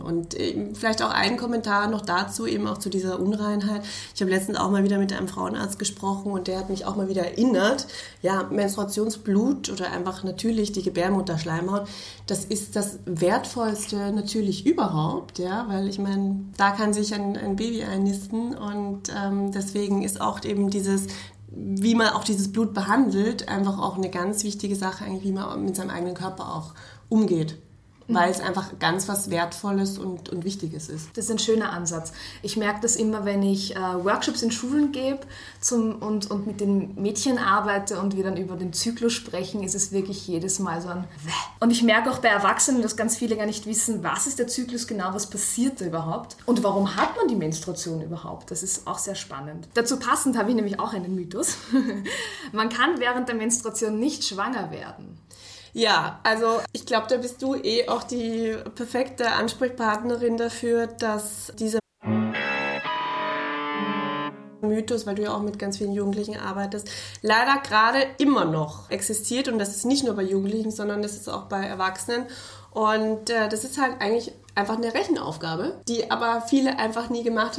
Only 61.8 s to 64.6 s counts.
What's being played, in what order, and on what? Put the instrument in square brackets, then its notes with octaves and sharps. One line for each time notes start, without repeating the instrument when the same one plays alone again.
[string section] A2 G#3 F#4
[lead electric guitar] C#2 [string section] E6 G#6 B6
[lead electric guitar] D3 B5 [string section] D#5
[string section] C#3 G3 G#3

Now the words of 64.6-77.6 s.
Mythos, weil du ja auch mit ganz vielen Jugendlichen arbeitest, leider gerade immer noch existiert. Und das ist nicht nur bei Jugendlichen, sondern das ist auch bei Erwachsenen. Und äh, das ist halt eigentlich einfach eine Rechenaufgabe, die aber viele einfach nie gemacht